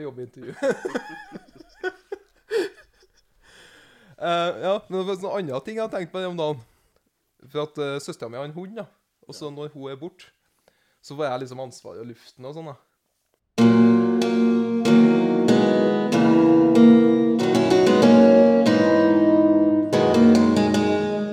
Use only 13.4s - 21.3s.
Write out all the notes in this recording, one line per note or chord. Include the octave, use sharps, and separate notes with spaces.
A#2 F#3 A#3
A#3
E2 D#3 F#3 A#3
G#3 B3
E2 C#3 E3 A#3
A#3
F#2 D#3 F#3 D#4 F#4
C#4 E4
D#4 F#4
G#3 B3
A#3 C#4
G#2 E3 B3 D#4
F#2 D#3 F#3 G#3 B3
A#3
G#3
G#3
G#3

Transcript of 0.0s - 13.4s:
jobbintervju. uh, ja, men det var en andre ting jeg har tenkt på det om dagen. For at uh, søstera mi har en hund, da. Og så når hun er borte, så får jeg liksom ansvaret og luften og sånn, da.